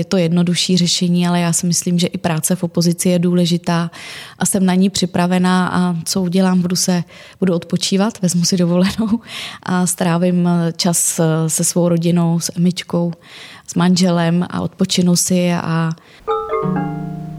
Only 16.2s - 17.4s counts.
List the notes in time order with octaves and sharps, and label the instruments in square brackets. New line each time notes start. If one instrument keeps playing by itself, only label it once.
[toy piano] A4 G#5 E6
G4 A4 D#5
[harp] D#3 F#3 G#6
[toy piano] D4 [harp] F5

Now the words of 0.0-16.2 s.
Je to jednodušší řešení, ale já si myslím, že i práce v opozici je důležitá a jsem na ní připravená a co udělám, budu se budu odpočívat, vezmu si dovolenou a strávím čas se svou rodinou, s Emičkou, s manželem a odpočinu si a